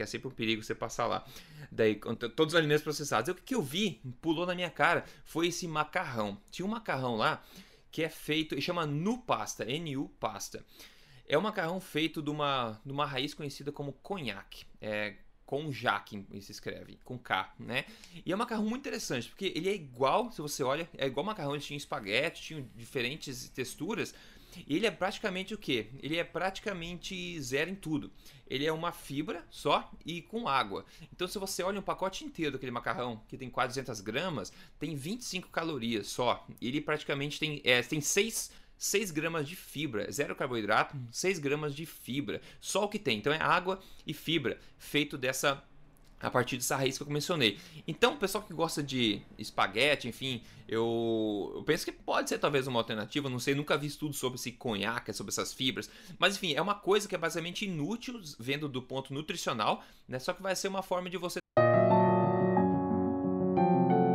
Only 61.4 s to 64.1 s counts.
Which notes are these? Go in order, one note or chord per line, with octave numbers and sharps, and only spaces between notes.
A#2 D#5
F#3 E5
F#3 A5
A#2
F#3
F#3
F#2 G#5
F#3
F#2
F#2
F#3
F#3
F3 G5
C3
A3 F#5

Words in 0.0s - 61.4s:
é sempre um perigo você passar lá. Daí, todos os alimentos processados. E o que, eu vi, pulou na minha cara, foi esse macarrão. Tinha um macarrão lá que é feito, e chama Nu Pasta, N-U Pasta. É um macarrão feito de uma, de uma raiz conhecida como conhaque. É, com jaque se escreve, com K, né? E é um macarrão muito interessante, porque ele é igual, se você olha, é igual macarrão, eles tinham espaguete, tinham diferentes texturas, e ele é praticamente o que? Ele é praticamente zero em tudo. Ele é uma fibra só e com água. Então, se você olha um pacote inteiro daquele macarrão, que tem quase 200 gramas, tem 25 calorias só. Ele praticamente tem, é, tem 6 6 gramas de fibra, zero carboidrato, 6 gramas de fibra, só o que tem. Então é água e fibra feito dessa a partir dessa raiz que eu mencionei. Então, o pessoal que gosta de espaguete, enfim, eu, eu, penso que pode ser talvez uma alternativa. Não sei, nunca vi estudo sobre esse conhaque, sobre essas fibras. Mas enfim, é uma coisa que é basicamente inútil, vendo do ponto nutricional, né? Só que vai ser uma forma de você